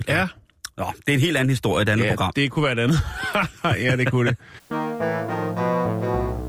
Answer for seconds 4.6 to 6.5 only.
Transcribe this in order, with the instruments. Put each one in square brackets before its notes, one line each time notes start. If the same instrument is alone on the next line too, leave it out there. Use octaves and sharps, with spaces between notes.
[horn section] D#3 [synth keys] A#3
[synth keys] A2 [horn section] E3
[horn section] D#3 [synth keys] F3
[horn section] B2 [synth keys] F3
[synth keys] A2
[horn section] B2
[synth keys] B1